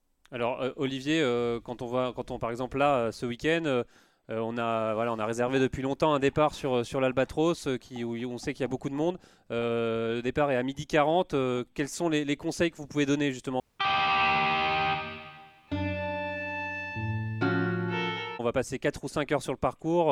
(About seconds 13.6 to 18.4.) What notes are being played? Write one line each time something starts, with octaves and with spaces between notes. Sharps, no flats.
D#4 G4
F#2 D4 A5
A2
F3 C#4 F#4
A4 A#4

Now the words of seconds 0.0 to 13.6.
Alors euh, Olivier, quand on voit, quand on par exemple là ce week-end, euh, euh, on a voilà, on a réservé depuis longtemps un départ sur sur l'Albatros, euh, qui où on sait qu'il y a beaucoup de monde. Euh, le départ est à midi 40. euh, quels sont les, les conseils que vous pouvez donner justement?